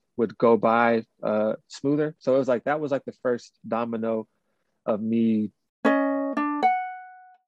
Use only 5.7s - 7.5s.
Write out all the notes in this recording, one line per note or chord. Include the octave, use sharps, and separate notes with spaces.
C#4 D#5
D4
F#5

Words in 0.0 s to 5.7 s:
would go by uh, smoother. So it was like that was like the first domino of me